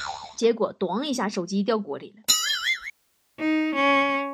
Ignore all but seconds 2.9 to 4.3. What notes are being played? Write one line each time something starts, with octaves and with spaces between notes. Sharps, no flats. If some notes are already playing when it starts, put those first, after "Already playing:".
D#4
C#4